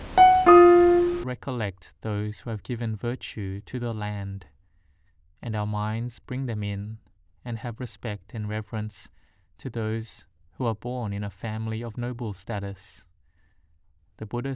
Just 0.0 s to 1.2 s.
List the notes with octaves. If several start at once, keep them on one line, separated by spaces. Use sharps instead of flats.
F#5
F4 D#6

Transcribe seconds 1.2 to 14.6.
recollect those who have given virtue to the land, and our minds bring them in and have respect and reverence to those who are born in a family of noble status. The Buddha